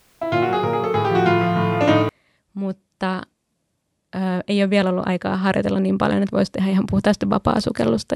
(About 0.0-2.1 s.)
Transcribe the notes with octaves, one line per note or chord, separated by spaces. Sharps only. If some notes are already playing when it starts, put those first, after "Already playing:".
E4
A#2 F4
F#3 F#4
G#4
A#2 A#4
G#4
F#3 A4
A2 G#4
G4
F3
F#4
A2 F4
F3
A2
F3
D4
A2 D#4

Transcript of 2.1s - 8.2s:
mutta ö, ei ole vielä ollut aikaa harjoitella niin paljon, että voisi tehdä ihan puhtaasti vapaasukellusta